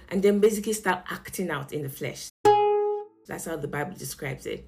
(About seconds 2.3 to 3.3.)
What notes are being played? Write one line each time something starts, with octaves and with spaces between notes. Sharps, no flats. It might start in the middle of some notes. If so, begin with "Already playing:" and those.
G#4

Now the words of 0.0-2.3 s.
And then basically start acting out in the flesh.